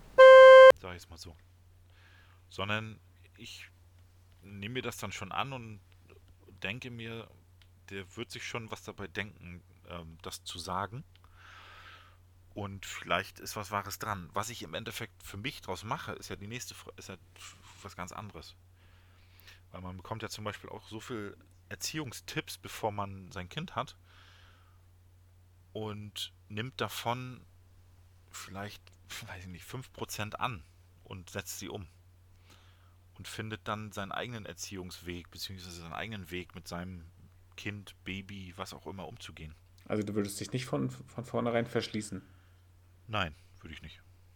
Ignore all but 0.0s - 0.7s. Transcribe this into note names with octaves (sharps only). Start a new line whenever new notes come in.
C5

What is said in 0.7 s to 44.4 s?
Sag ich es mal so. Sondern ich nehme mir das dann schon an und denke mir, der wird sich schon was dabei denken, ähm, das zu sagen. Und vielleicht ist was Wahres dran. Was ich im Endeffekt für mich draus mache, ist ja die nächste, ist ja was ganz anderes. Weil man bekommt ja zum Beispiel auch so viel Erziehungstipps, bevor man sein Kind hat. Und nimmt davon vielleicht, weiß ich nicht, 5% an und setzt sie um. Und findet dann seinen eigenen Erziehungsweg, beziehungsweise seinen eigenen Weg mit seinem Kind, Baby, was auch immer umzugehen. Also du würdest dich nicht von, von vornherein verschließen. Nein, würde ich nicht.